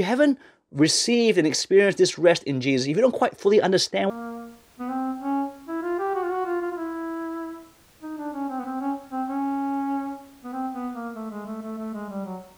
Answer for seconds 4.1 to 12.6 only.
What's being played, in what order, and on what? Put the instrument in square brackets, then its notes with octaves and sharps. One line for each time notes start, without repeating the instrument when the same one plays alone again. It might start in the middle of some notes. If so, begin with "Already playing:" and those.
Already playing: [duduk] A#3
B3
C4
C#4
E4
F4
G4
F#4
F4
F#4
F4
F4
F4
E4
D#4
D4
C#4
C4
B3
C4
C#4
C4
C#4
B3
C4
B3
A#3
A3
G#3
A3
A3
A3
G#3
G3
F#3